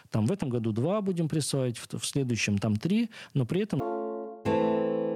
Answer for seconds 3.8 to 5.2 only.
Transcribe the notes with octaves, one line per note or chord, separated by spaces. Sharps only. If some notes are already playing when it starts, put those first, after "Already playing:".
Already playing: A3 C#4 F4
E3 A3 C4